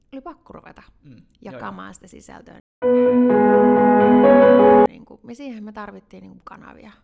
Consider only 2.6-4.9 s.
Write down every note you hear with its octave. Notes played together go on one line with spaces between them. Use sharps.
B3 B4
B3 B4
G#3 G#4
B3 B4
G#3 G#4
B3 B4
C#4 C#5
B3 B4
G#3 G#4